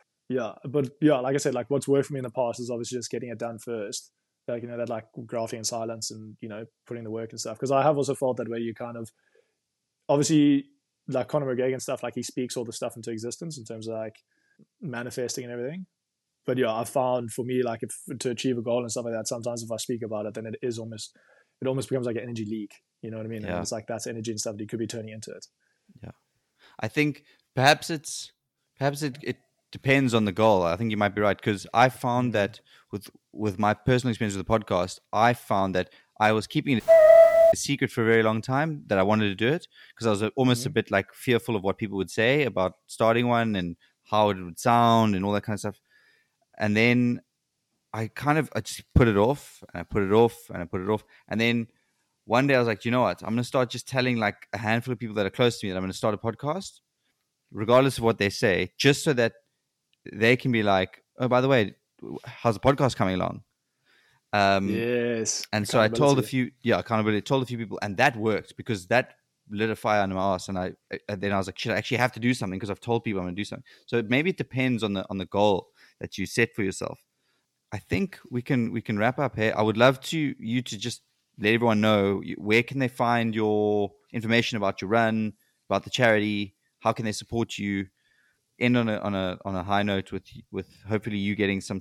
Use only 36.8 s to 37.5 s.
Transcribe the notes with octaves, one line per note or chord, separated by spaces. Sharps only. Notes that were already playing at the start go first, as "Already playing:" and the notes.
E5
D#5
E5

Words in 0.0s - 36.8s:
Yeah, but yeah, like I said, like what's worked for me in the past is obviously just getting it done first like you know that like graphing in silence and you know putting the work and stuff because i have also felt that way you kind of obviously like conor mcgregor and stuff like he speaks all the stuff into existence in terms of like manifesting and everything. But yeah i found for me like if to achieve a goal and stuff like that sometimes if i speak about it then it is almost it almost becomes like an energy leak. You know what i mean? Yeah. and it's like that's energy and stuff that you could be turning into it. Yeah. I think perhaps it's perhaps it, it depends on the goal. I think you might be right because I found that with with my personal experience with the podcast, I found that I was keeping it